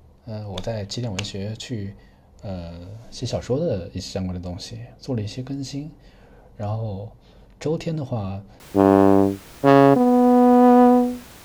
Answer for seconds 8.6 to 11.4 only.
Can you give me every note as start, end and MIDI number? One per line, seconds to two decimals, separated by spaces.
8.76 9.31 43
9.64 9.93 49
9.96 11.19 59